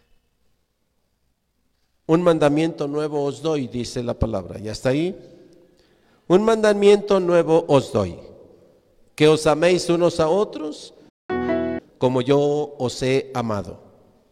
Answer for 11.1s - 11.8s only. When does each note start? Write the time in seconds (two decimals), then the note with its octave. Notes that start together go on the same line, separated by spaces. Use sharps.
11.30 E2 B2 F#3 F#4
11.48 E4